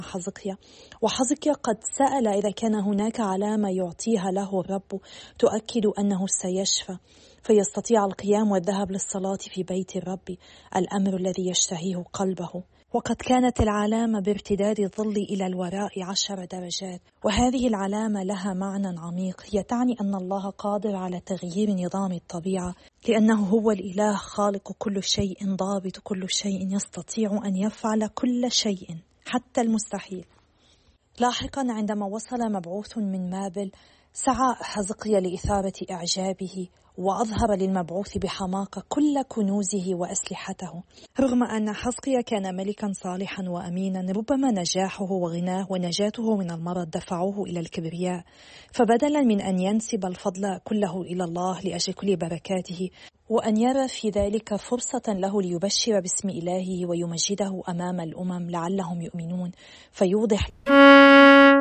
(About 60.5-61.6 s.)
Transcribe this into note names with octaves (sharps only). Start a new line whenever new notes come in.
C#4